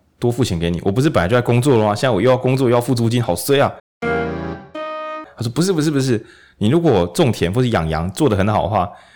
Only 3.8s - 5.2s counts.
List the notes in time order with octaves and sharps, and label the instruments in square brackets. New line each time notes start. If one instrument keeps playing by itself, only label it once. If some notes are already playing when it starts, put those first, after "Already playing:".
[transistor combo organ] E2 C#3 G3 [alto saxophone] A#3
[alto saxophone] D#4